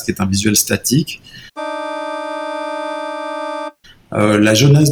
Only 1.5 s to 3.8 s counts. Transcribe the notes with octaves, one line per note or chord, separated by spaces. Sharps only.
D4 D#4 D6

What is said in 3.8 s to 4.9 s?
Euh, la jeunesse